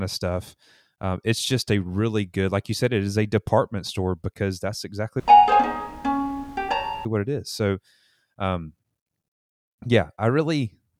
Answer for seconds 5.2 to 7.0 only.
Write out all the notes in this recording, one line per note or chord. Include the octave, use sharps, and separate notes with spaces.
F#5 G#5 A#5
G#4 C5 C#5 G#5
C#4 D#4
C#4
G4
C#5 A5 A#5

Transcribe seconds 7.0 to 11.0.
what it is. So, um, yeah, I really,